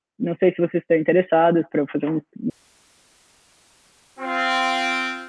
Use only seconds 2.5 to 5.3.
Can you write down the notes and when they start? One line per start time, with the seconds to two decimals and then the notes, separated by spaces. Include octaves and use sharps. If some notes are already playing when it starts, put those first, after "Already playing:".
4.18 C4 F4